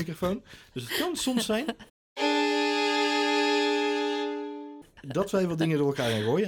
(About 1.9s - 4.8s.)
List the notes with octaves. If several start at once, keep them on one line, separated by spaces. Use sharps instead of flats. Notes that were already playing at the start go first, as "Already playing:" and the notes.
D4 G#4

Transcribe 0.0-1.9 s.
microfoon. Dus het kan soms zijn